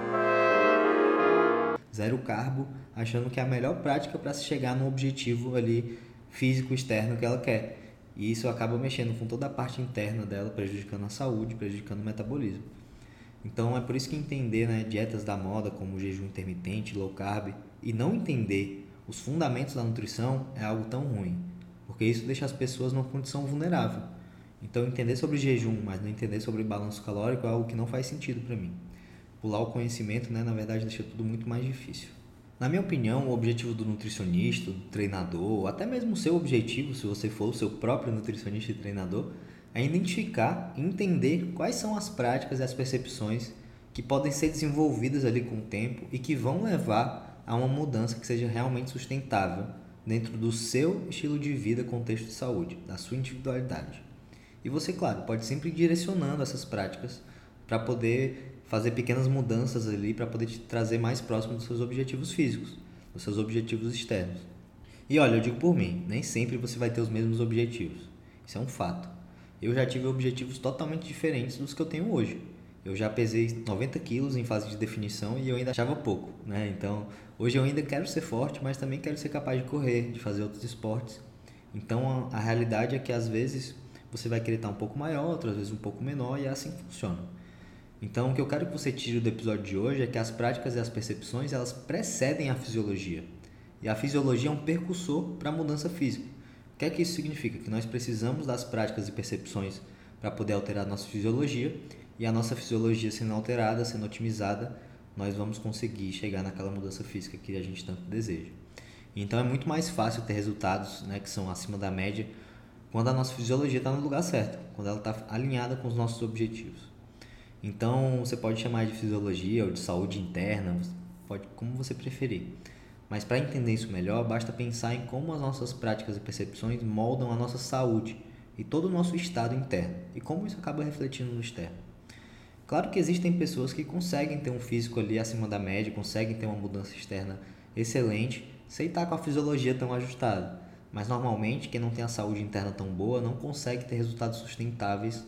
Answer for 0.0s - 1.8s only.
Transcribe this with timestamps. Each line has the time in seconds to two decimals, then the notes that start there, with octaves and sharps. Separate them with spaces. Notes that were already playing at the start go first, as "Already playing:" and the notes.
Already playing: A#2 G#3 C4
0.14 C5 E5
0.49 G#2 G3 A#3 C#4
0.83 F4 G#4
1.18 G2 E3 A#3 C#4 F4 G#4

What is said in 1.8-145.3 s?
zero carbo, achando que é a melhor prática para se chegar no objetivo ali físico externo que ela quer. E isso acaba mexendo com toda a parte interna dela, prejudicando a saúde, prejudicando o metabolismo. Então é por isso que entender né, dietas da moda como jejum intermitente, low carb e não entender os fundamentos da nutrição é algo tão ruim, porque isso deixa as pessoas numa condição vulnerável. Então entender sobre jejum, mas não entender sobre balanço calórico é algo que não faz sentido para mim. Pular o conhecimento, né, na verdade, deixa tudo muito mais difícil. Na minha opinião, o objetivo do nutricionista, do treinador, até mesmo o seu objetivo, se você for o seu próprio nutricionista e treinador, é identificar e entender quais são as práticas e as percepções que podem ser desenvolvidas ali com o tempo e que vão levar a uma mudança que seja realmente sustentável dentro do seu estilo de vida, contexto de saúde, da sua individualidade. E você, claro, pode sempre ir direcionando essas práticas para poder fazer pequenas mudanças ali para poder te trazer mais próximo dos seus objetivos físicos, dos seus objetivos externos. E olha, eu digo por mim, nem sempre você vai ter os mesmos objetivos. Isso é um fato. Eu já tive objetivos totalmente diferentes dos que eu tenho hoje. Eu já pesei 90 quilos em fase de definição e eu ainda achava pouco, né? Então, hoje eu ainda quero ser forte, mas também quero ser capaz de correr, de fazer outros esportes. Então, a, a realidade é que às vezes você vai querer estar um pouco maior, outras vezes um pouco menor, e é assim funciona. Então, o que eu quero que você tire do episódio de hoje é que as práticas e as percepções, elas precedem a fisiologia. E a fisiologia é um percussor para a mudança física. O que é que isso significa? Que nós precisamos das práticas e percepções para poder alterar a nossa fisiologia, e a nossa fisiologia sendo alterada, sendo otimizada, nós vamos conseguir chegar naquela mudança física que a gente tanto deseja. Então é muito mais fácil ter resultados né, que são acima da média quando a nossa fisiologia está no lugar certo, quando ela está alinhada com os nossos objetivos. Então, você pode chamar de fisiologia ou de saúde interna, pode como você preferir. Mas para entender isso melhor, basta pensar em como as nossas práticas e percepções moldam a nossa saúde e todo o nosso estado interno e como isso acaba refletindo no externo. Claro que existem pessoas que conseguem ter um físico ali acima da média, conseguem ter uma mudança externa excelente, sem estar com a fisiologia tão ajustada. Mas normalmente quem não tem a saúde interna tão boa não consegue ter resultados sustentáveis